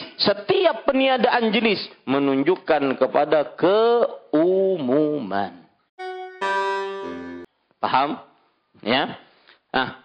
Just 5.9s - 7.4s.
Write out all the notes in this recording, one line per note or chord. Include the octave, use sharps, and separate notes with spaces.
F#4
G3
F2